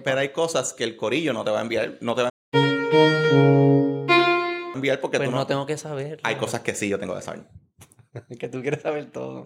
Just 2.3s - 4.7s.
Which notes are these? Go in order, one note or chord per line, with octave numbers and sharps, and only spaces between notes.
C#3 A#4
D#3 A#4
C#3
F4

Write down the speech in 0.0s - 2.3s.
pero hay cosas que el corillo no te va a enviar, no te va a